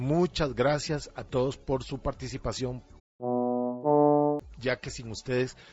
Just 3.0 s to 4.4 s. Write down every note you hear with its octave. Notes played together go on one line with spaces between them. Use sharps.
B2
D3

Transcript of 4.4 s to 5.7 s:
ya que sin ustedes